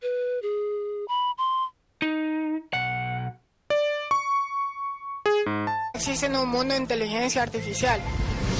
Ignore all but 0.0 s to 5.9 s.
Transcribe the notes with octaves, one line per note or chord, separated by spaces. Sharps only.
B4
G#4
B5
C6
D#4
B1 F#5
D5
C#6
G#4
G#2
A5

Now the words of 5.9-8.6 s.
existe en un mundo de inteligencia artificial.